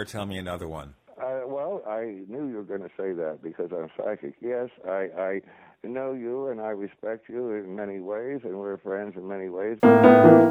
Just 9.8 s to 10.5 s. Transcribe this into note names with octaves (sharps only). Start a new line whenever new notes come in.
A2 A#3
A2 B3
E3 A#3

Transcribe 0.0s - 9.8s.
Tell me another one." Uh, well, I knew you were going to say that because I'm psychic. Yes, I, Know you and I respect you in many ways, and we're friends in many ways.